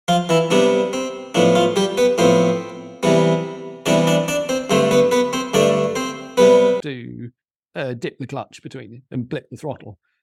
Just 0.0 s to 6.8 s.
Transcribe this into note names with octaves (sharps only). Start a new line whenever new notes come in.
F3 F4
E3 E4
C3 G3 B3 D4
C4
A2 F3 B3 D4
F3 F4
G3 G4
B3 B4
A2 F3 B3 C4 C5
C3 E3 G3 B3
C3 E3 G3 B3 D4 D5
D4 D5
D4 D5
C4 C5
G2 D3 A3 C4 C5
B3 B4
B3 B4
C4 C5
G2 D3 A3 D4 D5
C4 C5
C3 G3 B3 B4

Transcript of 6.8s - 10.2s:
to uh, dip the clutch between and blip the throttle.